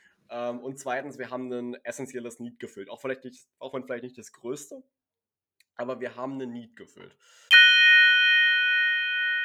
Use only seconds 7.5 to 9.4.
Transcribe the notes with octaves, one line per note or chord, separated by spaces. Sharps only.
F#6 A#6 D#7 G7